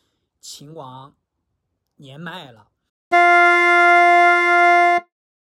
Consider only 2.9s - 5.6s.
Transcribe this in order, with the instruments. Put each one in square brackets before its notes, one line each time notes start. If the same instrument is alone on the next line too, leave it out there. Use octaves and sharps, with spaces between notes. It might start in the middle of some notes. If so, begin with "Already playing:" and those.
[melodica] F4 F5